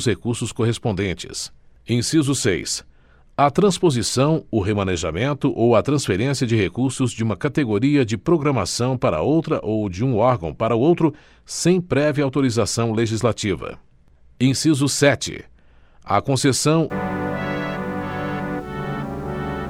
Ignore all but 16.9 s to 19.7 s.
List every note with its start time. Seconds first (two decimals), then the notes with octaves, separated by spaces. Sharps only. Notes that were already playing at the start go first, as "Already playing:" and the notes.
Already playing: G2 D3 F#3 B3 D4
17.31 C#5 E5
17.94 A4 C#5
18.58 D2 C#3 G3 F#4 A4
19.21 F#4 A4